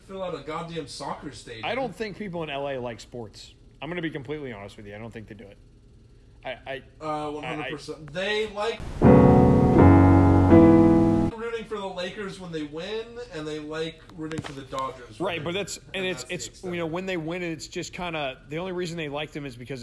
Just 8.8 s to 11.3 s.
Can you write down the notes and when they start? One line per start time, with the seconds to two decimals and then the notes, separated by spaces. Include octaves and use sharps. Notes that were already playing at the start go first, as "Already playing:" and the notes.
9.02 E1 D2 C#3 F#3 B3
9.75 F#1 F#2 C#3 E3
10.49 G#2 E3 B3 E4